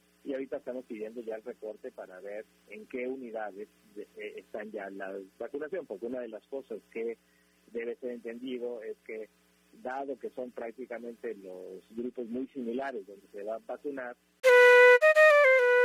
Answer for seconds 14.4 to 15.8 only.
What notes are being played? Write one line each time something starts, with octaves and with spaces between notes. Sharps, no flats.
C5
B4
D#5
D#5
D5
C5
B4